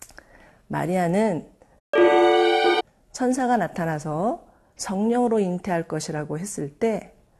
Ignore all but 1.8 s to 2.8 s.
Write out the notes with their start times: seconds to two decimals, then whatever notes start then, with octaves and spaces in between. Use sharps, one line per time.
1.93 F4 A4 D5 F#5
2.29 G5
2.64 F4 A4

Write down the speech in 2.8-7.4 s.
천사가 나타나서 성령으로 잉태할 것이라고 했을 때